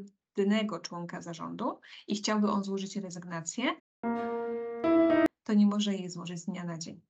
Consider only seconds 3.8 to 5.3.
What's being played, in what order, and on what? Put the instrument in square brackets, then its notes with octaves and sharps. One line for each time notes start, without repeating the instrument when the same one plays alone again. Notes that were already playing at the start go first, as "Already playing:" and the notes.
[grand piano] A#3
E4
D#4